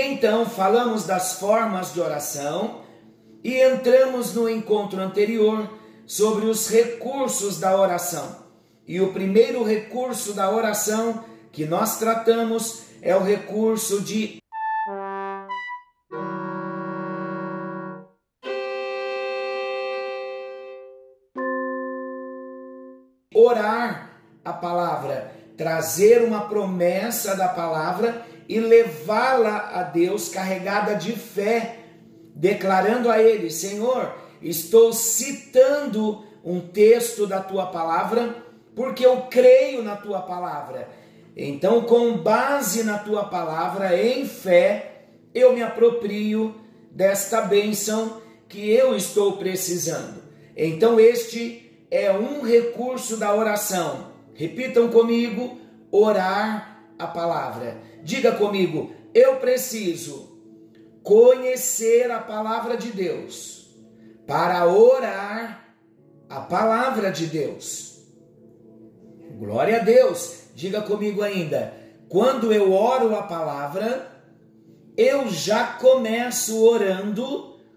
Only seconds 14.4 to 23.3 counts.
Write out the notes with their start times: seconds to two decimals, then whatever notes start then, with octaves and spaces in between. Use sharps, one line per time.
14.53 A5
14.88 G3
15.49 B5
16.12 D#3 F#3 G3 E4 F#4 A#4
18.43 G4 C5
21.35 C4 F#4 C5 C6 A6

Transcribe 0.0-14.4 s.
então falamos das formas de oração e entramos no encontro anterior sobre os recursos da oração. E o primeiro recurso da oração que nós tratamos é o recurso de